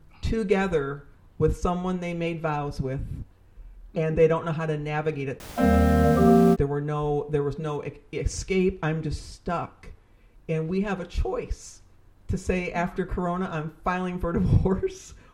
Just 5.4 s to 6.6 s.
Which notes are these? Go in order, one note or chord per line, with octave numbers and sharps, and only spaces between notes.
D#2 D#3 G3 A#3 C4
F3 A#3 G4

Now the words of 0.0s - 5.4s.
together with someone they made vows with and they don't know how to navigate it.